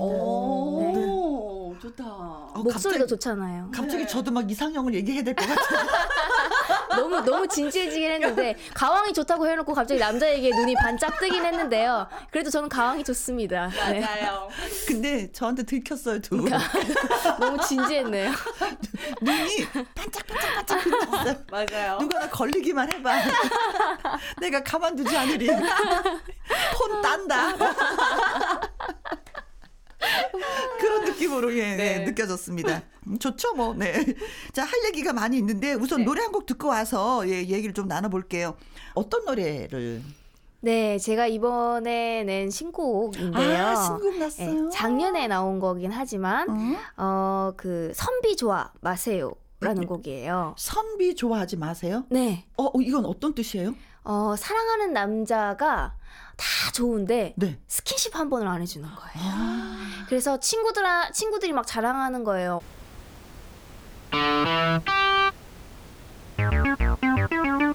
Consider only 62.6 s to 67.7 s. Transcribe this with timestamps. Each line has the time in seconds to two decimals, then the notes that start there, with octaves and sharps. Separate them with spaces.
64.14 D3
64.46 E3
64.88 G4
66.39 G#2
66.52 D2
66.65 C#4
66.80 A#1
67.03 C4
67.17 G2
67.31 E4
67.44 C#4
67.60 D4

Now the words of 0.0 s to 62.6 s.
오, 좋다. 어, 목소리도 갑자기, 좋잖아요. 갑자기 저도 막 이상형을 얘기해야 될 것 같아요. 너무 너무 진지해지긴 했는데 가왕이 좋다고 해놓고 갑자기 남자 에게 눈이 반짝 뜨긴 했는데요. 그래도 저는 가왕이 좋습니다. 네. 맞아요. 근데 저한테 들켰어요, 두 분. 너무 진지했네요. 눈이 반짝반짝반짝 빛났어요. 맞아요. 누가 나 걸리기만 해봐. 내가 가만두지 않으리. 폰 딴다. 그런 느낌으로 예, 네, 네. 느껴졌습니다. 음, 좋죠, 뭐. 네. 자, 할 얘기가 많이 있는데 우선 네. 노래 한 곡 듣고 와서 예, 얘기를 좀 나눠 볼게요. 어떤 노래를? 네, 제가 이번에 낸 신곡인데요. 아, 신곡 났어요. 네, 작년에 나온 거긴 하지만 어? 어그 선비 좋아 마세요 라는 곡이에요. 선비 좋아하지 마세요. 네. 어, 어, 이건 어떤 뜻이에요? 어, 사랑하는 남자가 다 좋은데 네. 스킨십 한 번을 안 해주는 거예요. 그래서 친구들 친구들이 막 자랑하는 거예요.